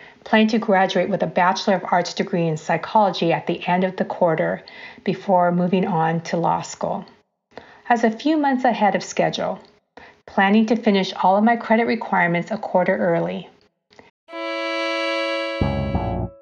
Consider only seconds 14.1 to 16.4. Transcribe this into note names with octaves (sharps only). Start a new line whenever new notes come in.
E4 C#5
C#2 F#2 C3
A#1 F#2 A2